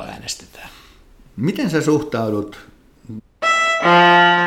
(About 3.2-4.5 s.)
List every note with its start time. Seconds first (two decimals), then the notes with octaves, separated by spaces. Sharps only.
3.43 E5
3.84 F3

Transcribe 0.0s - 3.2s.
äänestetään. Miten sä suhtaudut